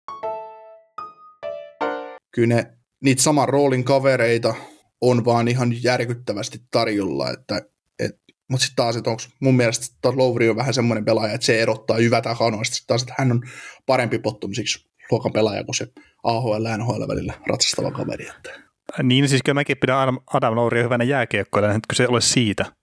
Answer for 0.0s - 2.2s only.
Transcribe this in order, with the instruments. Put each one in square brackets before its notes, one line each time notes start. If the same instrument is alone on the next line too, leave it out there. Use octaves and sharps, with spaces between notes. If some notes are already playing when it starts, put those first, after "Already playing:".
[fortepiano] C#6
A4 E5
D#6
D5 E5
D4 A#4 C5 F#5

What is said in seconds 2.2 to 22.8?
kyllä ne, niitä saman roolin kavereita on vaan ihan järkyttävästi tarjolla, että et, mutta sitten taas, että onko mun mielestä taas Lowry on vähän semmoinen pelaaja, että se erottaa jyvätä kanoista. Sitten taas, että hän on parempi bottom six luokan pelaaja kuin se AHL ja NHL välillä ratsastava kaveri. Että. Niin, siis kyllä mäkin pidän Adam, Adam hyvänä jääkiekkoilla, että se ole siitä